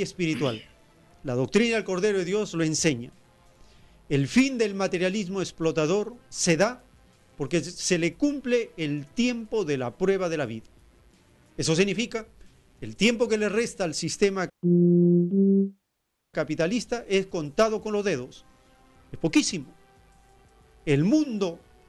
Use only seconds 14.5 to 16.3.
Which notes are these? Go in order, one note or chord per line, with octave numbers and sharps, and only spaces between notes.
F3
G3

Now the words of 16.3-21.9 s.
capitalista es contado con los dedos. Es poquísimo. El mundo,